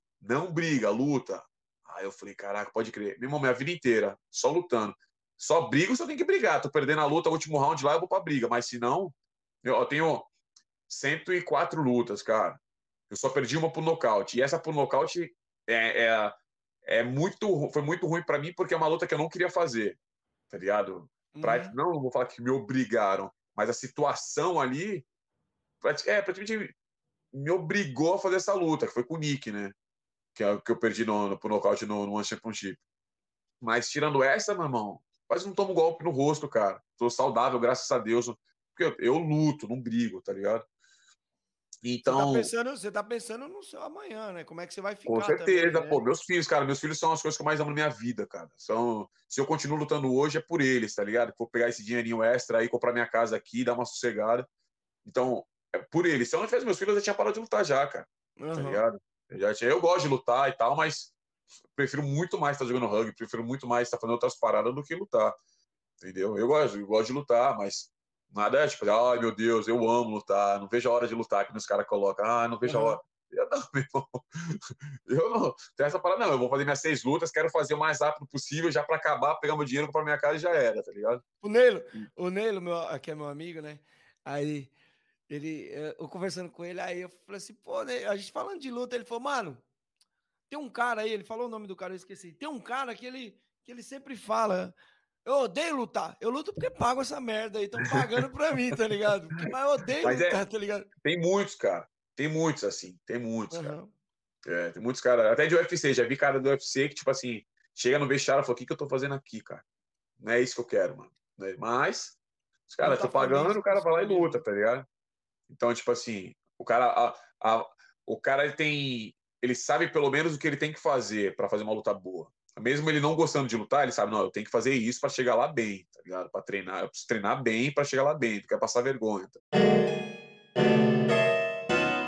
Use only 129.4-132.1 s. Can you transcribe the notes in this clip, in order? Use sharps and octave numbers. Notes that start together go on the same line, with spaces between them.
D3 F#3 G#3 A#3
G#5
C2 F2 B2 D3 A3
A#4 C#5 D#5 E5 A5 C6
B3 C#4 D#4 F4 B4 A5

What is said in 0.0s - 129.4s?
Não briga, luta. Aí eu falei, caraca, pode crer. Meu irmão, minha vida inteira, só lutando. Só brigo se eu tenho que brigar. Tô perdendo a luta, último round lá, eu vou pra briga. Mas se não, eu, eu tenho 104 lutas, cara. Eu só perdi uma por nocaute. E essa por nocaute é, é, é muito, foi muito ruim para mim, porque é uma luta que eu não queria fazer. Tá ligado? Pra, Uhum. Não, não vou falar que me obrigaram, mas a situação ali é, praticamente me obrigou a fazer essa luta, que foi com o Nick, né? Que, é, que eu perdi no, no, por nocaute no, no One Championship. Mas tirando essa, meu irmão, quase não tomo golpe no rosto, cara. Tô saudável, graças a Deus. Porque eu, eu luto, não brigo, tá ligado? Você Então. tá, pensando, você tá pensando no seu amanhã, né? Como é que você vai ficar Com certeza, também, né? pô. Meus filhos, cara, meus filhos são as coisas que eu mais amo na minha vida, cara. São, se eu continuo lutando hoje, é por eles, tá ligado? Vou pegar esse dinheirinho extra aí, comprar minha casa aqui, dar uma sossegada. Então, é por eles. Se eu não tivesse meus filhos, eu já tinha parado de lutar já, cara. Tá Aham. ligado? Eu, já tinha, eu gosto de lutar e tal, mas prefiro muito mais estar jogando rugby, prefiro muito mais estar fazendo outras paradas do que lutar. Entendeu? Eu gosto, eu gosto de lutar, mas nada é tipo, ai meu Deus, eu amo lutar, não vejo a hora de lutar, que os caras colocam, ah, não vejo a Aham. hora. Eu não, meu irmão. Eu não. Tem essa parada, não. Eu vou fazer minhas seis lutas, quero fazer o mais rápido possível, já pra acabar, pegar meu dinheiro, comprar minha casa e já era, tá ligado? O Neilo, o Neilo, meu, que é meu amigo, né? Aí ele, eh, eu conversando com ele, aí eu falei assim, pô, né, a gente falando de luta, ele falou, mano, tem um cara aí, ele falou o nome do cara, eu esqueci. Tem um cara que ele, que ele sempre fala, eu odeio lutar, eu luto porque pago essa merda aí, estão pagando pra mim, tá ligado? Mas eu odeio Mas é- lutar, tá ligado? Tem muitos, cara. Tem muitos, assim. Tem muitos, cara. Aham. É, tem muitos caras, até de UFC, já vi cara do UFC que, tipo assim, chega no vestiário e fala: o que, que eu tô fazendo aqui, cara? Não é isso que eu quero, mano. Né? Mas, os caras Não tá estão pagando, o cara vai lá e luta, tá ligado? Então, tipo assim, o cara, a- a- o cara ele tem, ele sabe pelo menos o que ele tem que fazer pra fazer uma luta boa. Mesmo ele não gostando de lutar, ele sabe, não, eu tenho que fazer isso pra chegar lá bem, tá ligado? Pra treinar, eu preciso treinar bem pra chegar lá bem, não quero passar vergonha, tá